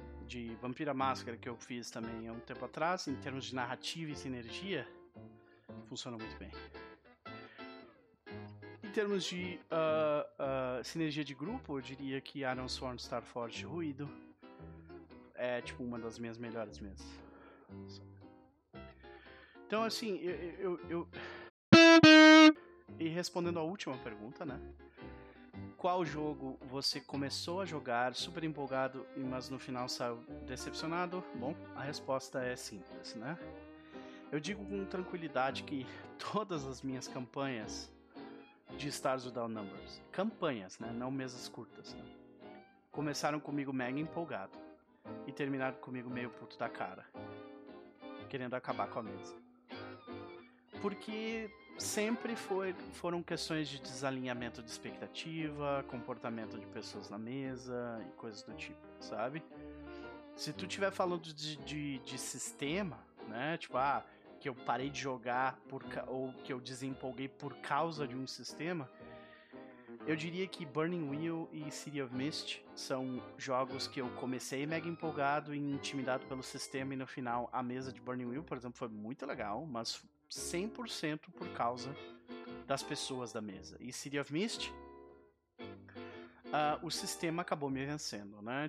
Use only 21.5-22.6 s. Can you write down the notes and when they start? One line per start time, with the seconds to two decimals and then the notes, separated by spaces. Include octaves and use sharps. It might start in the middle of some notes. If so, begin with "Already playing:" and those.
21.74 E4
22.04 D#4